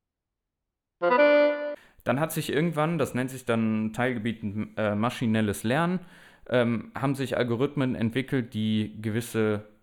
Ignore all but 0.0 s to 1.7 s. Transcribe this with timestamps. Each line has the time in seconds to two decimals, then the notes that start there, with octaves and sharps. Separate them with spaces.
1.02 F3
1.10 B3
1.18 D4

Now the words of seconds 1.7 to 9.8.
Dann hat sich irgendwann, das nennt sich dann Teilgebiet äh, maschinelles Lernen, ähm, haben sich Algorithmen entwickelt, die gewisse